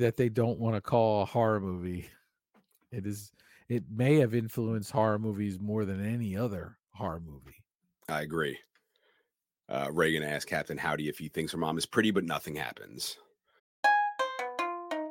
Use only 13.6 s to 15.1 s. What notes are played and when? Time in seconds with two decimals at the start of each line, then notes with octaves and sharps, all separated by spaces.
13.84 G#5
14.19 C5
14.39 B3
14.59 F4
14.91 D#4